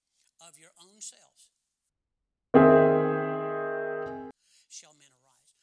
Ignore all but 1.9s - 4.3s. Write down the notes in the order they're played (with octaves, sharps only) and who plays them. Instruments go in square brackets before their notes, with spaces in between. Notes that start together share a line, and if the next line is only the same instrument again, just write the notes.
[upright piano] D#3 C4 G#4 E5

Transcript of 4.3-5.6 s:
shall men arise.